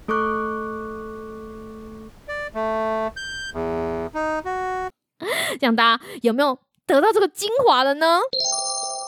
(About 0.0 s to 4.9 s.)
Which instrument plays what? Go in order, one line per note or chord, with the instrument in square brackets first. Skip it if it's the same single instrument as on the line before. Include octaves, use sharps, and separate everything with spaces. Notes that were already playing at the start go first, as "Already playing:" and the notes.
[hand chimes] A3 A4 C#6 D6 F#6
[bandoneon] D5
A3
G6
E2
D#4
F#4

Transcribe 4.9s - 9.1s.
这样大家有没有得到这个精华了呢？